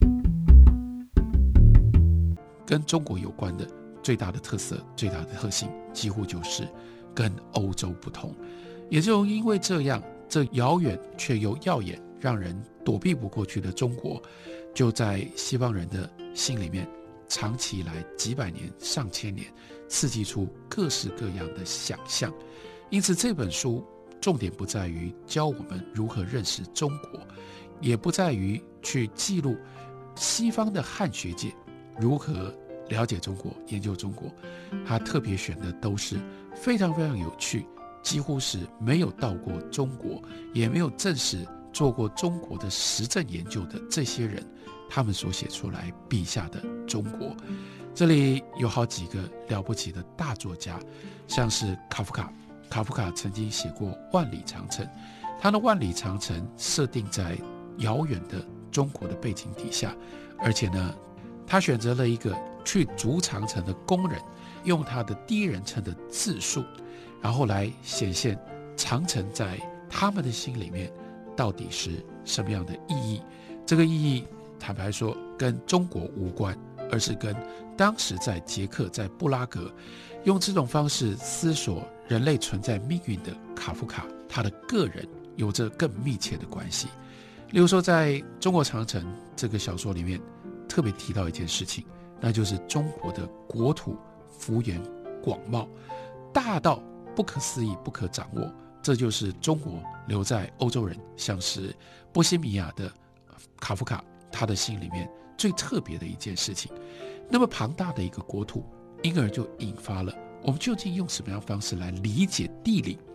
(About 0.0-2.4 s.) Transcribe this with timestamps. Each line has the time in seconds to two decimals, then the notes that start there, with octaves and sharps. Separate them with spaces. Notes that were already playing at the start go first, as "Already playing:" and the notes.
0.02 B3
0.24 E3
0.48 C2
0.67 B3
1.17 A3
1.33 C2
1.55 D1
1.75 A1
1.94 E2